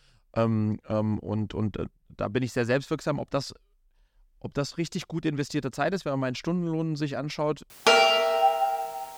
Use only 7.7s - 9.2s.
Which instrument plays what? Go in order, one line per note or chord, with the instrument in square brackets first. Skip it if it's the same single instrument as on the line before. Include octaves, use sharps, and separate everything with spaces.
[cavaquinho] A#4 E5 [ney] G5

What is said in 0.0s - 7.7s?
Und und äh, da bin ich sehr selbstwirksam, ob das ob das richtig gut investierte Zeit ist, wenn man meinen Stundenlohn sich anschaut.